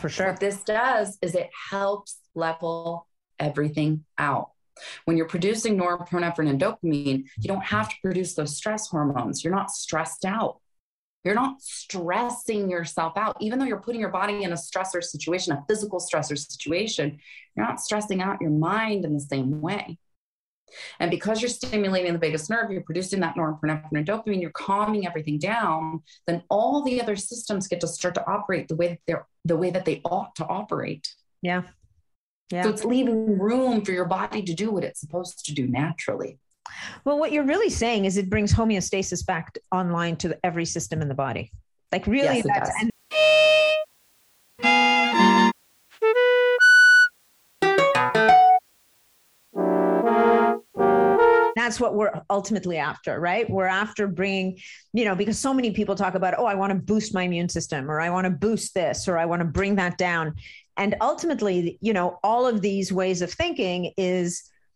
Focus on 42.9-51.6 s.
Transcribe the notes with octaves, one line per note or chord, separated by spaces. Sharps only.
D#5 E7
B3 F5 G#5
G3 A#3 F4 A#5 A6
A4
B4
F#6
G4
C#5
B2
A3
F#5
F#3 A#3 D4 E4 G4
A3 A#3 F4 G#4 A#4
G#1 F#3 A#3 G4
F4 A4 A#4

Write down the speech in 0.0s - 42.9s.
for sure. What this does is it helps level everything out. When you're producing norepinephrine and dopamine, you don't have to produce those stress hormones. You're not stressed out. You're not stressing yourself out, even though you're putting your body in a stressor situation, a physical stressor situation. You're not stressing out your mind in the same way. And because you're stimulating the vagus nerve, you're producing that norepinephrine and dopamine, you're calming everything down, then all the other systems get to start to operate the way that they're the way that they ought to operate. Yeah. Yeah. So it's leaving room for your body to do what it's supposed to do naturally. Well, what you're really saying is it brings homeostasis back online to every system in the body. Like really, yes, that's, and